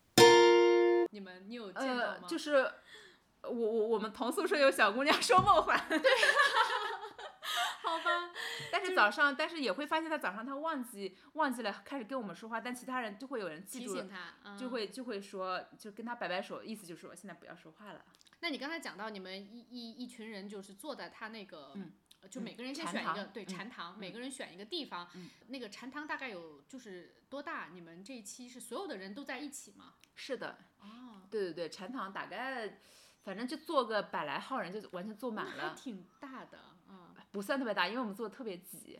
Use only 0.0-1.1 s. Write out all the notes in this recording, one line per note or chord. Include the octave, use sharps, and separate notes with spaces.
F4 A#4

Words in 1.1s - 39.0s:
你们你有见到呃，吗？就是我我我们同宿舍有小姑娘说梦话，对好吧，但是早上，但是也会发现她早上她忘记忘记了开始跟我们说话，但其他人就会有人记住了提醒。他，嗯、就会就会说，就跟他摆摆手，意思就是说现在不要说话了。那你刚才讲到你们一一一群人就是坐在他那个，呃就每个人先选一个、堂对禅堂，每个人选一个地方。那个禅堂大概有就是多大？你们这一期是所有的人都在一起吗？是的，哦，对对对，禅堂大概反正就坐个百来号人，就完全坐满还了，挺大的，嗯，不算特别大，因为我们坐的特别挤。